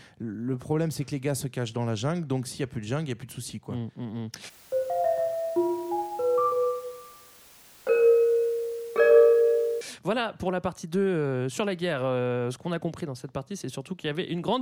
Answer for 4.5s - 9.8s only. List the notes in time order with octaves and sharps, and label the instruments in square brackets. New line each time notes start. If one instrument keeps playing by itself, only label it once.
[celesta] C5
F5
E5
E5
F4
G#5
B4
D6
B4
[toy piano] A#4 C5
G#4 A#4 D5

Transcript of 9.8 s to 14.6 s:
Voilà pour la partie 2 euh, sur la guerre. Euh, ce qu'on a compris dans cette partie, c'est surtout qu'il y avait une grande